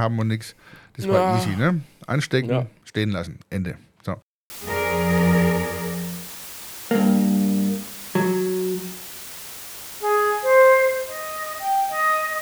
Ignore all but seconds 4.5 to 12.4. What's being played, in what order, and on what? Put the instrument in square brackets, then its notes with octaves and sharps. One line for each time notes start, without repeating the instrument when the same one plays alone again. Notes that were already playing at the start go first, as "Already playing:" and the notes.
[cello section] F2 G#4 A#4 D5
[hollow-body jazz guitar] G2 A#3
F#3
[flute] G#4
C5
D#5
G5
D#5